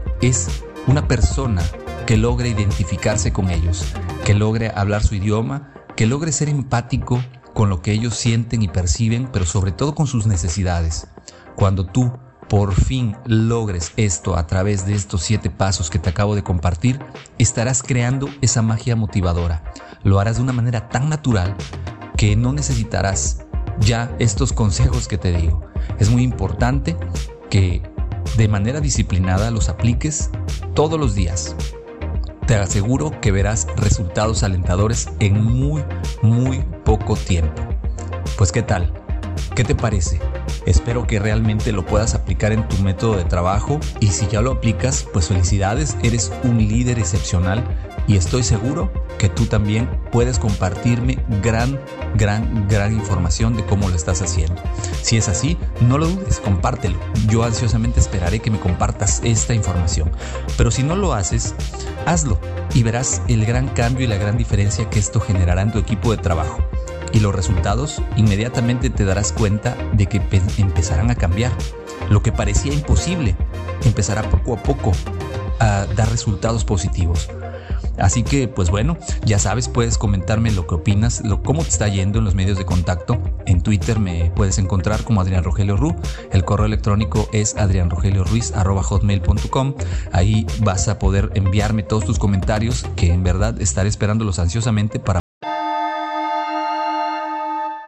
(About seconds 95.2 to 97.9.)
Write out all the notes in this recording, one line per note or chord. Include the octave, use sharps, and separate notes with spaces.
D#4 F5 A5